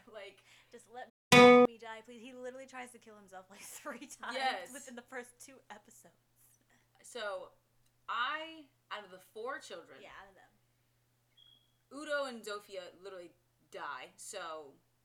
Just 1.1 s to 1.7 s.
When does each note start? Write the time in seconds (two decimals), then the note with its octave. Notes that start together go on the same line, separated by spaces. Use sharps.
1.32 B3